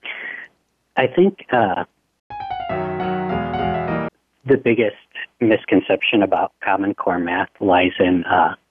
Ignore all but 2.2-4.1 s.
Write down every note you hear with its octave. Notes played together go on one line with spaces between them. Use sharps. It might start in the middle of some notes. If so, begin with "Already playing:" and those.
G#5
G5
F#5
F5
F#2 D#3 F#3 E5
F#2 D#3 F#3 F#5
E2 B2 G#3 F5
F#5
E2 B2 G#3 F5
E5
E3 G3 A#3 D#5